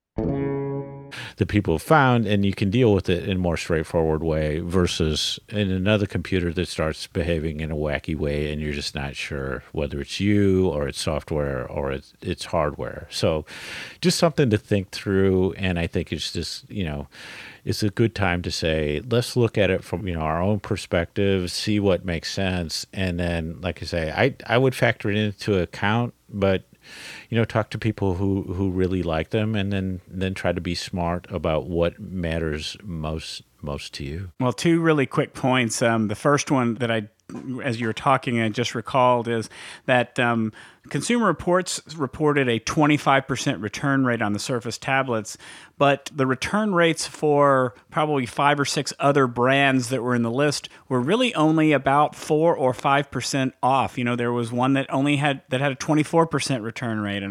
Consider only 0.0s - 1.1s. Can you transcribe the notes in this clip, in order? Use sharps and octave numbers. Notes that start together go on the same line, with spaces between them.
A2
E2
C#3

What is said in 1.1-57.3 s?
the people have found, and you can deal with it in a more straightforward way versus in another computer that starts behaving in a wacky way, and you're just not sure whether it's you or it's software or it's, it's hardware. So just something to think through. And I think it's just, you know, it's a good time to say, let's look at it from, you know, our own perspective, see what makes sense. And then, like I say, I, I would factor it into account, but you know talk to people who who really like them and then then try to be smart about what matters most most to you well two really quick points um, the first one that i as you were talking, I just recalled is that um, Consumer Reports reported a 25% return rate on the Surface tablets, but the return rates for probably five or six other brands that were in the list were really only about four or five percent off. You know, there was one that only had that had a 24% return rate, and